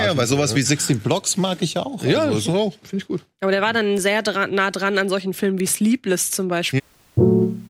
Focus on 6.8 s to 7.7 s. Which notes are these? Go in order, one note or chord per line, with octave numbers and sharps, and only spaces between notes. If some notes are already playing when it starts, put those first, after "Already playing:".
A#2 F#3 A3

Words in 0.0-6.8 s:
Ja, ja, weil sowas wie 16 Blocks mag ich ja auch. Ja, also, ist auch. Finde ich gut. Aber der war dann sehr dran, nah dran an solchen Filmen wie Sleepless zum Beispiel.